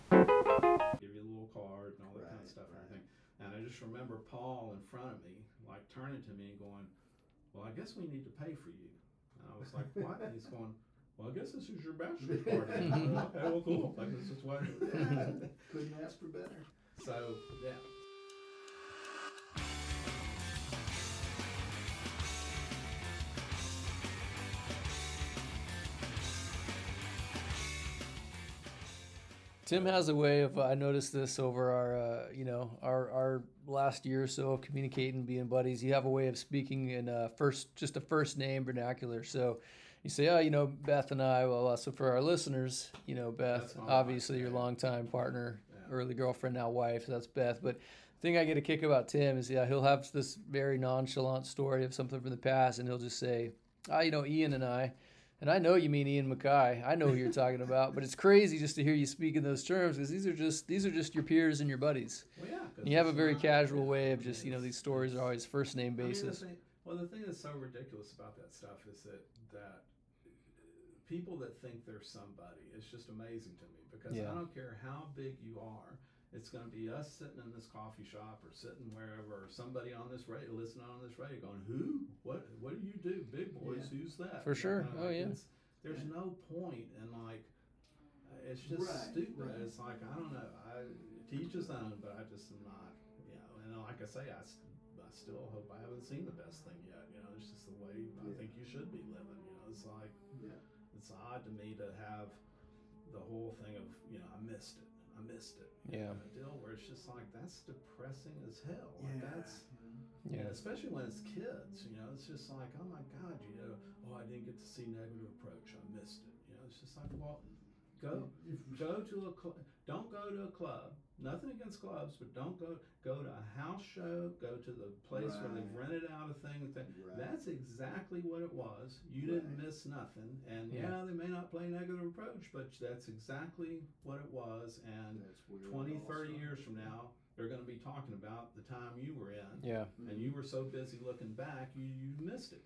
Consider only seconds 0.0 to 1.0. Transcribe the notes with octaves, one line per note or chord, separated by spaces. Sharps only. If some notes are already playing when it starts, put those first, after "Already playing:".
F#3 A3 C4 E4 A4
G#4 B4
G#4 A#4 C5 E5
F4 G#4
D#5 G#5 A#5